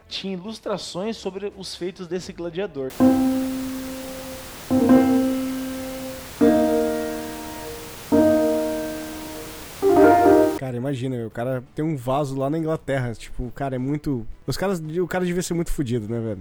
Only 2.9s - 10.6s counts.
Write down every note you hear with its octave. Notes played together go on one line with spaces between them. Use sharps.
C4
C4
A#3
C4
A#3 D#4
A#3 D#4
G4
F4
D#4 G4
F4 A#4
D#4 G4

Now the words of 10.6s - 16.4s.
Cara, imagina, o cara tem um vaso lá na Inglaterra. Tipo, o cara é muito. Os caras. O cara devia ser muito fodido, né, velho?